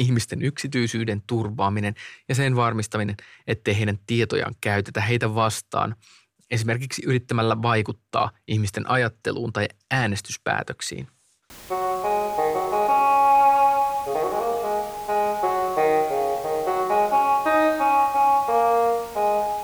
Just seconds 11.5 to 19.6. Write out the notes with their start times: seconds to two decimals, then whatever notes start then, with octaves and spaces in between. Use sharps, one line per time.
11.70 F#3
12.03 G#3
12.37 D#3
12.54 F#3
12.72 G#3
12.88 C#4
14.06 C#3
14.14 D#3
14.24 F#3
14.31 G#3
14.41 A#3
14.63 G#3
15.08 G#3
15.42 F#3
15.76 D#3
16.10 C#3
16.44 D#3
16.66 F#3
16.90 G#3
17.12 C#4
17.45 D#4
17.80 C#4
18.14 C#4
18.48 A#3
19.15 G#3